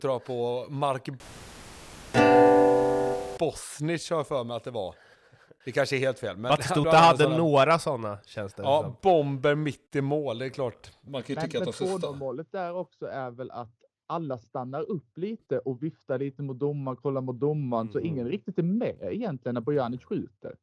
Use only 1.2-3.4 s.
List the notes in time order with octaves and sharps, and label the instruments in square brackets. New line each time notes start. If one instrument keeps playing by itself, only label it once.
[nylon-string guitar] C3 B3 D4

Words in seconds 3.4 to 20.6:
Bosnich har jag för mig att det var. Det kanske är helt fel. Men Batistuta hade sån- några sådana, känns det Ja, som. bomber mitt i mål. Det är klart, man kan ju Men, tycka att men de ska 2-0 stå. målet där också är väl att alla stannar upp lite och viftar lite mot domaren, kollar mot domaren, så Mm. ingen riktigt är med egentligen när Bojanic skjuter.